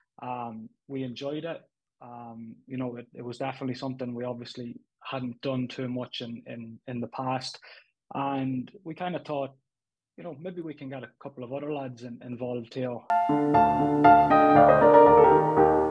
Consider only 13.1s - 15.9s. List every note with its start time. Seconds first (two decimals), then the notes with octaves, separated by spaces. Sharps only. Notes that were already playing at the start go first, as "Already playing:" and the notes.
Already playing: F5 A5
13.29 D3
13.54 D2 F5 A5
13.79 D3
14.04 D2 F5 A5
14.30 D3 D#5 G5
14.50 G5
14.55 D2 D5 F5
14.68 C5 D#5
14.81 D3 A#4 D5
14.93 A#4 D5
15.06 D#2 A#4 D5
15.17 A4
15.24 G4 A#4
15.32 D#3
15.57 D#2 D#4 G4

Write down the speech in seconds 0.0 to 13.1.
Um, we enjoyed it. Um, you know, it, it was definitely something we obviously hadn't done too much in, in, in the past. And we kind of thought, you know, maybe we can get a couple of other lads in, involved here.